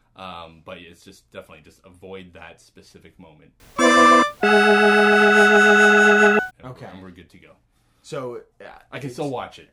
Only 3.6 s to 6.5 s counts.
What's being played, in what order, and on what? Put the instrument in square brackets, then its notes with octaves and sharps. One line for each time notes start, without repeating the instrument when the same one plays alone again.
[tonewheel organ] B3 E4 C5 [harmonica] D5 D6
[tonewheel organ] G#3 G#4 E5 [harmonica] F#5